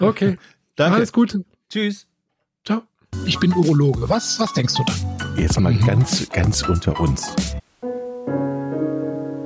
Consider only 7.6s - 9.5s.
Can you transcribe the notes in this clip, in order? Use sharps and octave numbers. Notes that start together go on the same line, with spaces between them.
B3
C#3 C#4
D#3 D#4
D#3 D#4